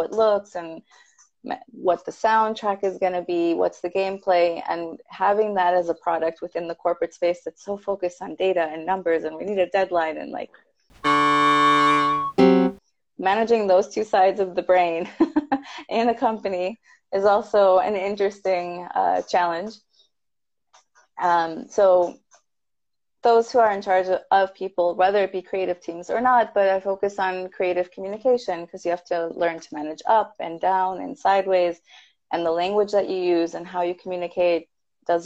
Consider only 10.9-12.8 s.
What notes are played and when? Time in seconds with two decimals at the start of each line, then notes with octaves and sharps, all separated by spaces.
11.04 D3 C#6
12.38 F#3 C4 G4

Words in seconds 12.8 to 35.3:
managing those two sides of the brain in a company is also an interesting uh, challenge. Um, so, those who are in charge of people, whether it be creative teams or not, but I focus on creative communication because you have to learn to manage up and down and sideways and the language that you use and how you communicate does